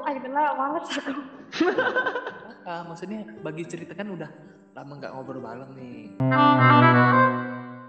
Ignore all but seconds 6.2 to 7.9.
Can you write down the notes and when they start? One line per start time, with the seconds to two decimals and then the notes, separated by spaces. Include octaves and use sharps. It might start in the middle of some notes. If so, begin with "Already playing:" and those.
Already playing: C3
6.31 C4
6.36 D4
6.59 B2 C4
6.70 D4
6.82 E4
6.94 F#4
7.12 C5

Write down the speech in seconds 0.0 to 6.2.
Akhirnya males aku. Ah maksudnya bagi cerita kan udah lama nggak ngobrol bareng nih.